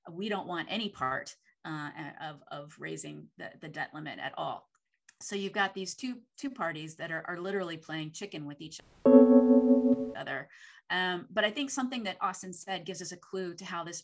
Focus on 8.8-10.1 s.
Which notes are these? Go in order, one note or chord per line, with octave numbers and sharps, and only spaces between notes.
B3 C4 A4 C#5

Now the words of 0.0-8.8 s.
We don't want any part uh, of, of raising the, the debt limit at all so you've got these two two parties that are, are literally playing chicken with each